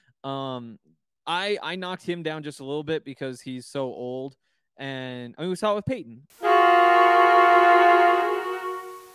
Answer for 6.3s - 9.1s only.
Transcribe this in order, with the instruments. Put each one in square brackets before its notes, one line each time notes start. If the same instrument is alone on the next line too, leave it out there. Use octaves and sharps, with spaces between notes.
[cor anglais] F4 [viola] F#4 A#4 [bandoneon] G#4